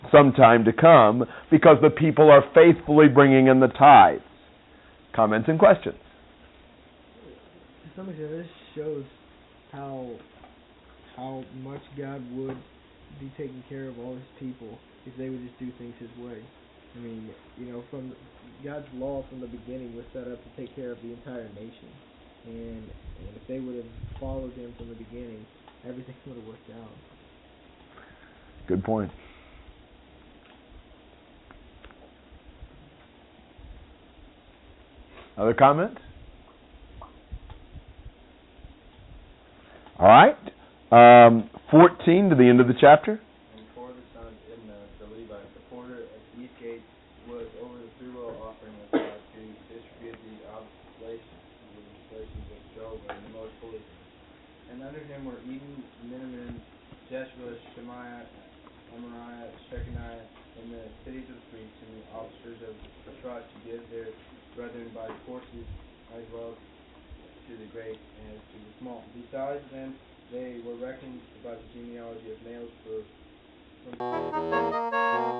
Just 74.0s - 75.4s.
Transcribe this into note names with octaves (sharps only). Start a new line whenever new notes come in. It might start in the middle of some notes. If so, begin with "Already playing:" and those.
Already playing: B2
E2 E4
E2 D#4
A#3 C#5
A#3 D#5
A#3 C#5
B2